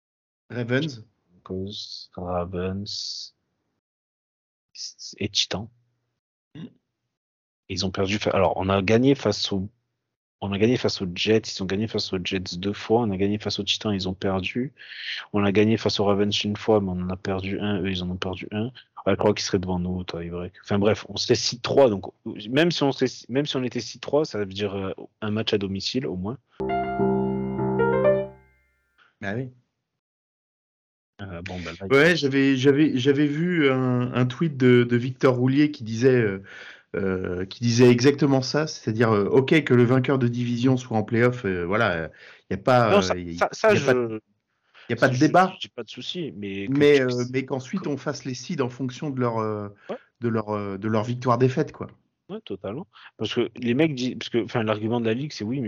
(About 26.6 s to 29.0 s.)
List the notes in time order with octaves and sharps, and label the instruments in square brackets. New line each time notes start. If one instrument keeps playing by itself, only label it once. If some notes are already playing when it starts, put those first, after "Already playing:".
Already playing: [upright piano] C2 C3 G3
F5
F5
C2 C3 G3
C2 C3 G3
A#4
C5
D5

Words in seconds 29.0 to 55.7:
Bah oui. Euh, bon, ben ouais, j'avais j'avais j'avais vu un, tweet de, de Victor Roulier qui disait euh, euh, qui disait exactement ça, c'est-à-dire euh, ok que le vainqueur de division soit en playoff, euh, voilà, il n'y a pas, ça, y a, ça, je... pas de, y a pas de débat. J'ai pas de souci, mais mais, mais qu'ensuite on fasse les seeds en fonction de leur de leur de leur victoire défaite quoi. Ouais, totalement. Parce que les mecs disent, parce que, enfin, l'argument de la ligue, c'est oui, mais